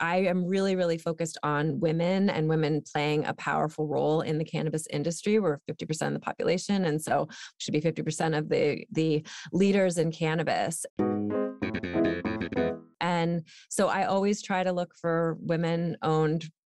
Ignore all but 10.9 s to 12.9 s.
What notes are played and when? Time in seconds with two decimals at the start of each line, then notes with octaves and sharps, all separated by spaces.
10.99 G#2 B2
11.30 G#3 C4
11.62 F#2 A2
11.74 E2
11.83 F2
11.93 E3 G#3 B3 E4
12.04 F2
12.25 F2 A2
12.41 E2
12.52 F#2
12.56 F2 E3 G#3 B3 E4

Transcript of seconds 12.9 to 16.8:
And so I always try to look for women owned